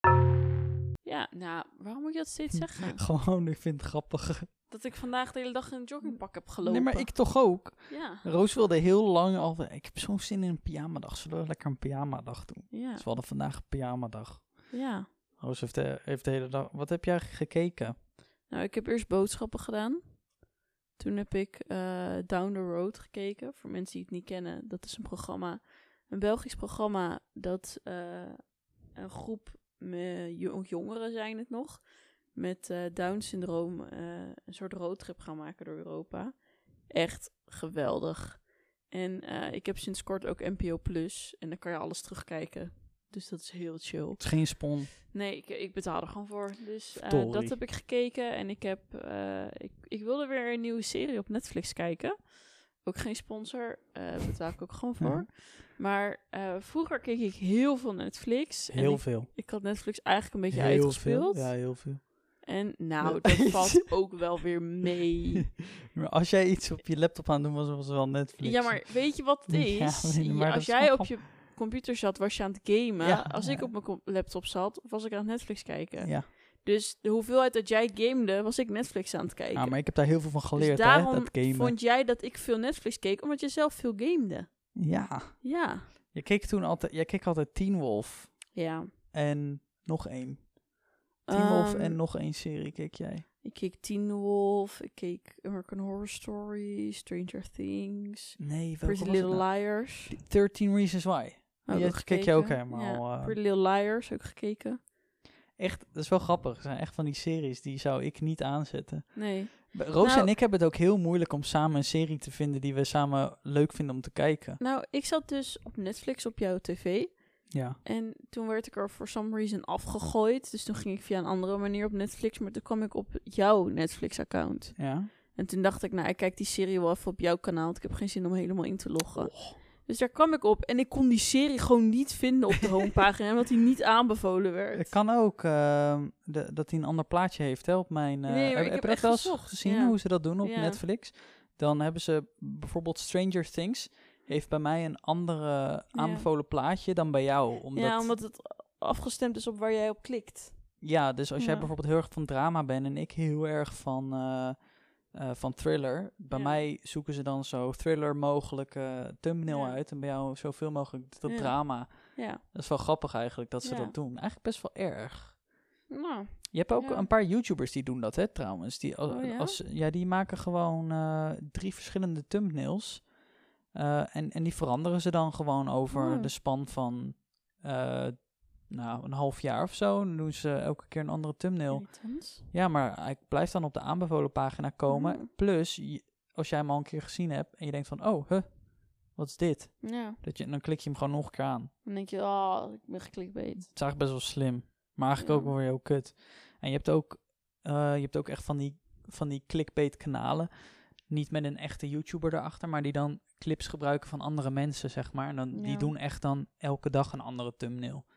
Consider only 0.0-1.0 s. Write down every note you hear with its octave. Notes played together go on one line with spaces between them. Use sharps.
F#2 C3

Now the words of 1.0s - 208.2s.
Ja, nou, waarom moet je dat steeds zeggen? Gewoon, ik vind het grappig. Dat ik vandaag de hele dag in een joggingpak heb gelopen. Nee, maar ik toch ook. Ja, Roos wilde heel lang al... Ik heb zo'n zin in een pyjamadag. Zullen we lekker een pyjamadag doen? ja, Dus we hadden vandaag een pyjamadag. ja. Roos heeft de, heeft de hele dag... Wat heb jij gekeken? Nou, ik heb eerst boodschappen gedaan. Toen heb ik eh, Down the Road gekeken. Voor mensen die het niet kennen, dat is een programma, een Belgisch programma dat eh, een groep jongeren zijn het nog, met eh Down-syndroom eh, een soort roadtrip gaan maken door Europa. Echt geweldig. En eh, ik heb sinds kort ook NPO Plus en dan kan je alles terugkijken. Dus dat is heel chill. Het is geen spon. Nee, ik, ik betaal er gewoon voor. Dus dat heb ik gekeken. En ik heb. ik, ik wilde weer een nieuwe serie op Netflix kijken. Ook geen sponsor. eh betaal ik ook gewoon voor. Maar eh, vroeger keek ik heel veel Netflix. en Heel ik, veel. ik had Netflix eigenlijk een beetje heel uitgespeeld. Veel. Ja, heel veel. En nou, Ja. dat valt ook wel weer mee. Maar als jij iets op je laptop aan doen was, was het wel Netflix. Ja, maar weet je wat het Ja, is? maar dat als jij op je computer zat, was je aan het gamen. Ja, als ik ja. op mijn laptop zat, was ik aan Netflix kijken. Ja. Dus de hoeveelheid dat jij gamede, was ik Netflix aan het kijken. ja, maar ik heb daar heel veel van geleerd, dus hè, daarom dat gamen. vond jij dat ik veel Netflix keek, omdat je zelf veel gamede. Ja. Ja. Je keek toen altijd, jij keek altijd Teen Wolf Ja. en nog één. Teen Wolf Ehm, en nog één serie keek jij. Ik keek Teen Wolf, ik keek American Horror Story, Stranger Things, Nee, Pretty Little nou? Liars. 13 Reasons Why. Ook keek je ook helemaal, Ja, eh. Pretty Little Liars ook gekeken. Echt, dat is wel grappig. Het zijn echt van die series, die zou ik niet aanzetten. Nee. Roos Nou- en ik hebben het ook heel moeilijk om samen een serie te vinden die we samen leuk vinden om te kijken. Nou, ik zat dus op Netflix op jouw tv. Ja. En toen werd ik er for some reason afgegooid. Dus toen ging ik via een andere manier op Netflix. Maar toen kwam ik op jouw Netflix-account. Ja. En toen dacht ik, nou, ik kijk die serie wel even op jouw kanaal. Want ik heb geen zin om helemaal in te loggen. Oh. Dus daar kwam ik op. En ik kon die serie gewoon niet vinden op de homepagina. omdat die niet aanbevolen werd. Het kan ook ehm, de, dat hij een ander plaatje heeft hè, op mijn... eh, Nee, heb, ik heb heb je dat echt wel eens gezien ja. hoe ze dat doen op Ja. Netflix? Dan hebben ze bijvoorbeeld Stranger Things. heeft bij mij een andere aanbevolen plaatje dan bij jou. Omdat, Ja, omdat het afgestemd is op waar jij op klikt. Ja, dus als jij bijvoorbeeld heel erg van drama bent en ik heel erg van, eh, eh, van thriller. Bij Ja. mij zoeken ze dan zo thriller mogelijke thumbnail Ja. uit. En bij jou zoveel mogelijk dat Ja. drama. Ja. Dat is wel grappig eigenlijk dat ze dat doen. Eigenlijk best wel erg. Nou, Je hebt ook een paar YouTubers die doen dat, hè, trouwens. Die, als, Oh, ja? als- ja, die maken gewoon eh, drie verschillende thumbnails. Eh, en, en die veranderen ze dan gewoon over Oh. de span van nou, een half jaar of zo. Dan doen ze elke keer een andere thumbnail. Ja, maar hij blijft dan op de aanbevolen pagina komen. Mm. Plus, als jij hem al een keer gezien hebt en je denkt van, oh, huh, wat is dit? Ja. Dat je, dan klik je hem gewoon nog een keer aan. Dan denk je, oh, ik ben geklikbeet. Het is eigenlijk best wel slim. Maar eigenlijk ook wel weer heel kut. En je hebt ook, eh, je hebt ook echt van die, van die clickbait kanalen. Niet met een echte YouTuber erachter, maar die dan clips gebruiken van andere mensen, zeg maar. En dan, die doen echt dan elke dag een andere thumbnail.